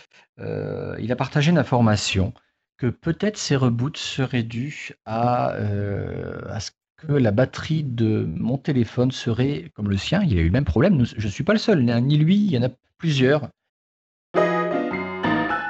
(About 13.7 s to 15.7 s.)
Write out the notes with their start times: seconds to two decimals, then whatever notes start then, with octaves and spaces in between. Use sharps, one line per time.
14.34 F3 E4 F#4 G#4 B4 D#5
14.71 B3 D4 F4 D#5
14.91 F#2 C7
15.23 A1 A#3 D#4 A#5 A6 F#7
15.49 G#5 A5 E6 F#6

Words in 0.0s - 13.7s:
euh, il a partagé une information que peut-être ces reboots seraient dus à, euh, à ce que la batterie de mon téléphone serait, comme le sien, il a eu le même problème. je ne suis pas le seul, ni lui, il y en a plusieurs,